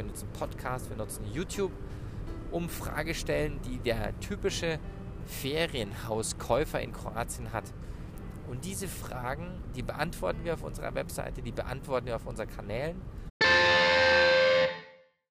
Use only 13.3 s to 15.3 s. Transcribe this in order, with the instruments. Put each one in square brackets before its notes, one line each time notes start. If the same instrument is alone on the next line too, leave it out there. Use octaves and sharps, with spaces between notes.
[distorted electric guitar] A4 C5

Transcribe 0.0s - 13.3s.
wir nutzen Podcast, wir nutzen YouTube, um Fragestellen, die der typische Ferienhauskäufer in Kroatien hat. Und diese Fragen, die beantworten wir auf unserer Webseite, die beantworten wir auf unseren Kanälen.